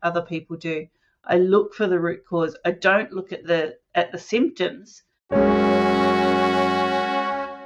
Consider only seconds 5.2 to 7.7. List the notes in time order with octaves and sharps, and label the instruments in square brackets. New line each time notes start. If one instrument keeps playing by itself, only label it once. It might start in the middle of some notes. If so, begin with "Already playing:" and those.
[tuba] F#2 [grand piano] G#3 C#5 [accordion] C#4 [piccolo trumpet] F#4